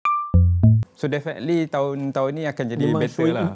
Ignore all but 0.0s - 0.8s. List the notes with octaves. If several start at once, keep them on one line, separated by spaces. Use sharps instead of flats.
D6
F2
A2